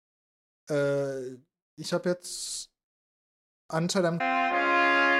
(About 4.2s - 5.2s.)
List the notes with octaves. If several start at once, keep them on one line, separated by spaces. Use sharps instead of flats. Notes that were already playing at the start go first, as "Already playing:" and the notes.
Already playing: C4 F4
G#3 C#4 F4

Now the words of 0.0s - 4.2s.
Äh, ich habe jetzt Anteil am